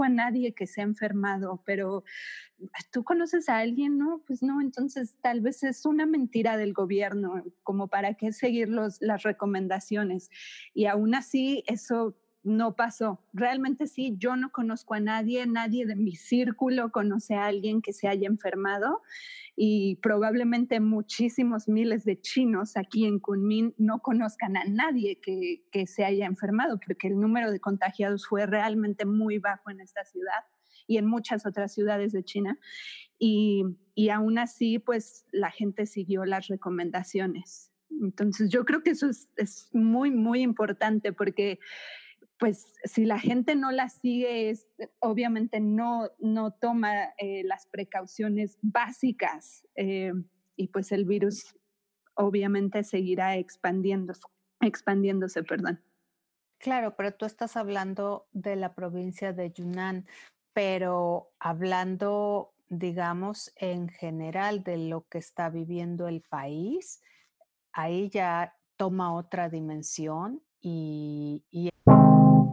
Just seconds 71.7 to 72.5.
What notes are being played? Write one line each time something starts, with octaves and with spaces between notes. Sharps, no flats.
C3 D#3 G#3 C4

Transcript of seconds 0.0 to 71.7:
a nadie que se ha enfermado, pero tú conoces a alguien, ¿no? Pues no, entonces tal vez es una mentira del gobierno, como para qué seguir los, las recomendaciones. Y aún así, eso no pasó. Realmente sí, yo no conozco a nadie, nadie de mi círculo conoce a alguien que se haya enfermado y probablemente muchísimos miles de chinos aquí en Kunming no conozcan a nadie que, se haya enfermado porque el número de contagiados fue realmente muy bajo en esta ciudad y en muchas otras ciudades de China. Y, aún así, pues la gente siguió las recomendaciones. Entonces, yo creo que eso es, es muy, muy importante porque pues si la gente no la sigue, es, obviamente no, no toma eh, las precauciones básicas eh, y pues el virus obviamente seguirá expandiéndose, expandiéndose, perdón. Claro, pero tú estás hablando de la provincia de Yunnan, pero hablando, digamos, en general de lo que está viviendo el país, ahí ya toma otra dimensión y,